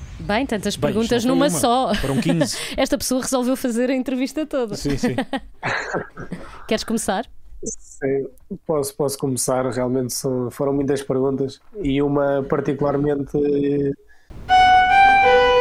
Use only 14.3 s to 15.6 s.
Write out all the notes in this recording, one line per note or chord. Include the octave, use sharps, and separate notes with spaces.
F#5
G5
B4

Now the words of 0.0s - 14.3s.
Bem, tantas Bem, perguntas não numa uma, só. foram 15. Esta pessoa resolveu fazer a entrevista toda. Sim, sim. Queres começar? Sim, posso, posso começar. Realmente são- foram muitas perguntas e uma particularmente eh,